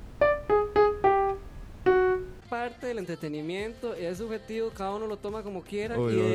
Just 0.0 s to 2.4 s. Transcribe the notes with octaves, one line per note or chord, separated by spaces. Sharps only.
D5
G#4
G#4
G4
F#4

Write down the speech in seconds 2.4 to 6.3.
parte del entretenimiento, es subjetivo, cada uno lo toma como quiera Obvio, y de obvio.